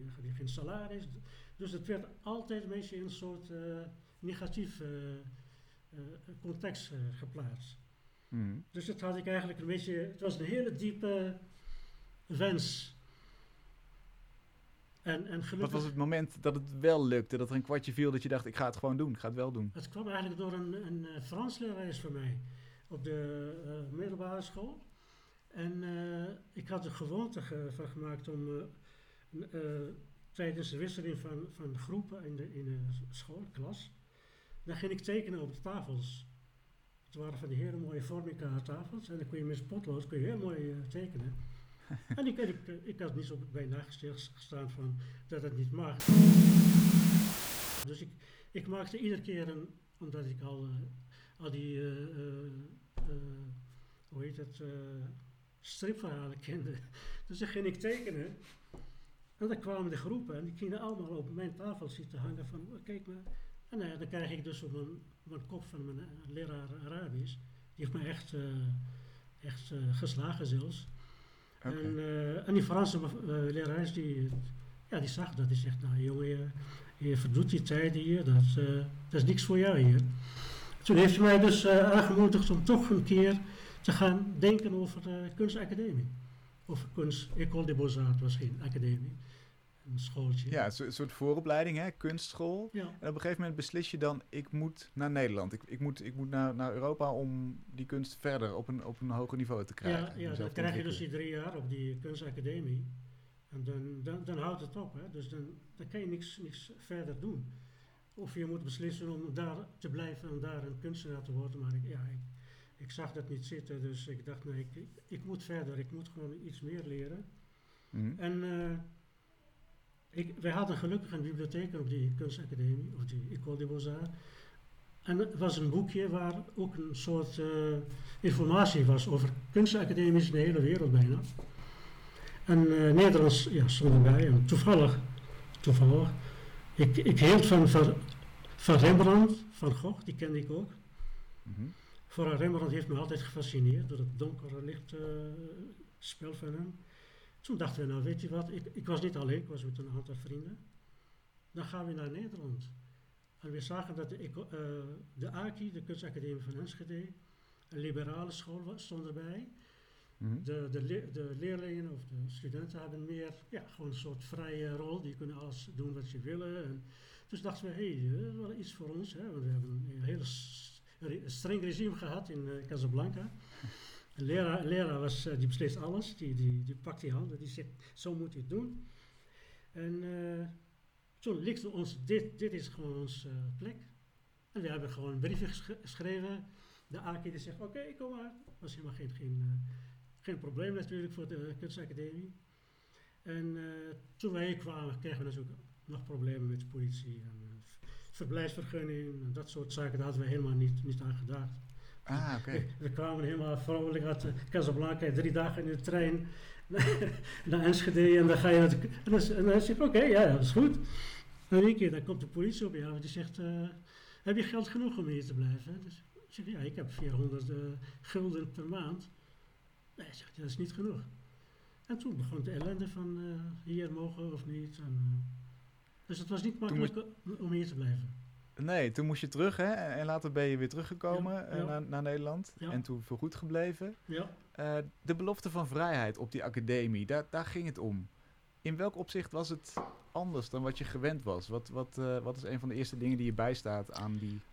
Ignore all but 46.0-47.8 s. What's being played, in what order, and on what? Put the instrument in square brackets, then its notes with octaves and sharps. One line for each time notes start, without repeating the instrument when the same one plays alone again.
[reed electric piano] E3 F3 G#3 A#3